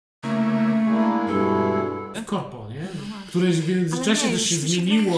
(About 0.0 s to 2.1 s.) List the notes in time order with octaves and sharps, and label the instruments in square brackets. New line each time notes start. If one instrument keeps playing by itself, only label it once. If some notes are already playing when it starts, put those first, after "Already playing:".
[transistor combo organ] C#3 A#3 E4 [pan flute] A3
[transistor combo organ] G#3 [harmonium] A#3 D4 E4
[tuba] G2 [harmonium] B2 E4 [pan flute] A4